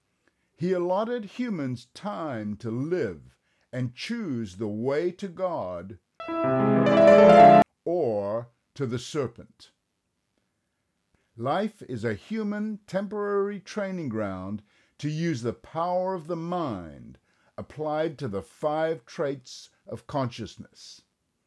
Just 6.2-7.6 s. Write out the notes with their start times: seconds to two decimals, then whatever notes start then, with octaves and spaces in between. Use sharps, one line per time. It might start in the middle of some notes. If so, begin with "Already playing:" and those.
Already playing: E5
6.28 E4
6.44 C3
6.60 G#3
6.76 E3
6.86 D5
6.92 E4
6.97 E5
7.07 G#3 D5
7.18 A4
7.24 F3
7.29 F5
7.40 D3 E5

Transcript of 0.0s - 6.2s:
He allotted humans time to live and choose the way to God